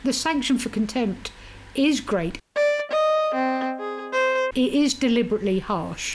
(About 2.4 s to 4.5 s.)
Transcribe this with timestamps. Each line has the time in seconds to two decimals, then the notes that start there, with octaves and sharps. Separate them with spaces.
2.56 D5
2.91 D#5
3.34 C4
3.79 G#4
4.13 C5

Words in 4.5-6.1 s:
It is deliberately harsh.